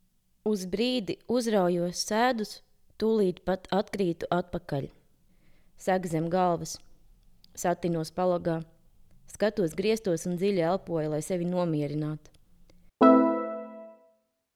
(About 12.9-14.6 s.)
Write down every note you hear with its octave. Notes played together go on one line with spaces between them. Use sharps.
A3 C4 E4 B4 E5